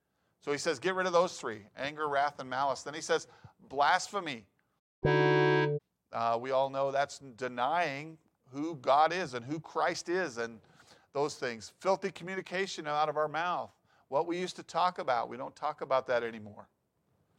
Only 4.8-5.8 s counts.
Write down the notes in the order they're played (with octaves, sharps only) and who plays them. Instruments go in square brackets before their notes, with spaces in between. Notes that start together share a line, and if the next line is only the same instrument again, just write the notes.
[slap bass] D3 [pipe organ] D#4 E4 [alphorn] F#4